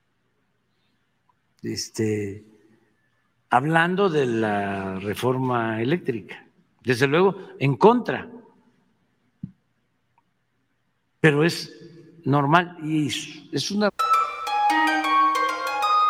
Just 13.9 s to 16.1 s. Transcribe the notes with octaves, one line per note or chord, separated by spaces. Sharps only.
E6
D6
G#5
D#4
G5
C#6
C5
F5
G#5
D#6